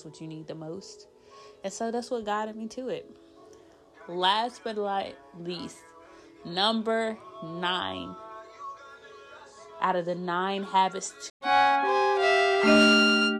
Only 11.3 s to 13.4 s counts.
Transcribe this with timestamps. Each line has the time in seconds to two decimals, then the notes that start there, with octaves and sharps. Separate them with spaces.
11.44 C#4 F#5 G#5
11.86 G4 C5 G#5
12.19 E5 F5
12.63 A3 D4 D#5 F6